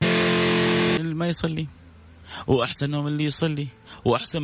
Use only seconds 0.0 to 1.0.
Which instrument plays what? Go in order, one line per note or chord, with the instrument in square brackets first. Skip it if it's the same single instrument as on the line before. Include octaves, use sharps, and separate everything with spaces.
[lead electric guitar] F3 A3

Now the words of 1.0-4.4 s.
اللي ما يصلي وأحسن منهم اللي يصلي وأحسن